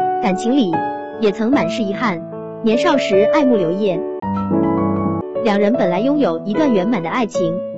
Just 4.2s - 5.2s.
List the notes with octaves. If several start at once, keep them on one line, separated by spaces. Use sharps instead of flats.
G2 A#5
E6
E3 A3 C#4 E4
B5
G2 C#6
C#6
E3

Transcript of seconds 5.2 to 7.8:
两人本来拥有一段圆满的爱情，